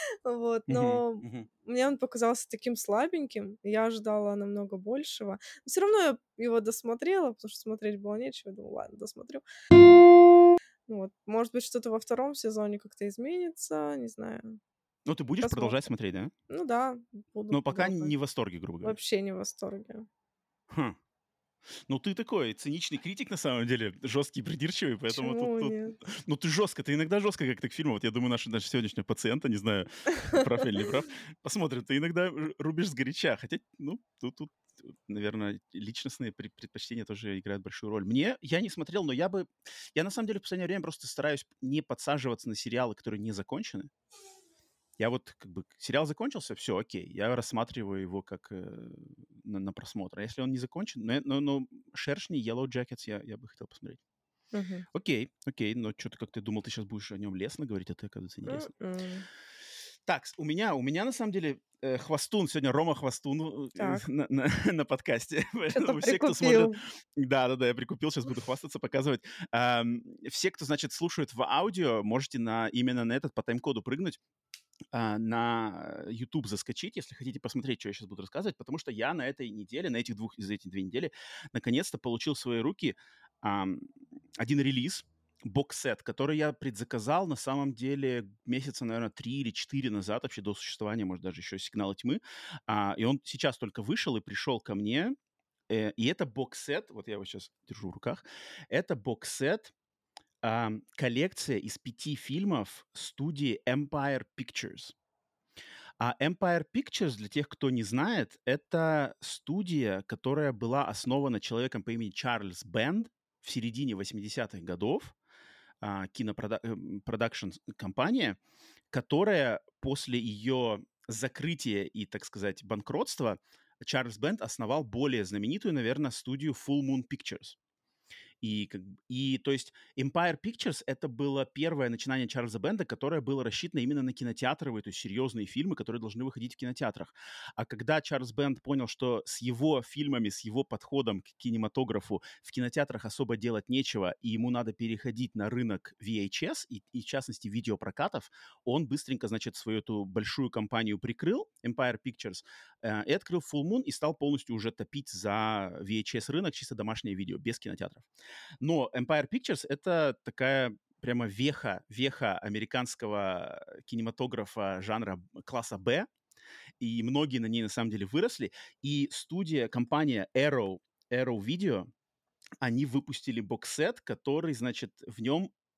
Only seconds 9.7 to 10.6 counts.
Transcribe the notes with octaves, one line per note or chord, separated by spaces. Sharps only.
F4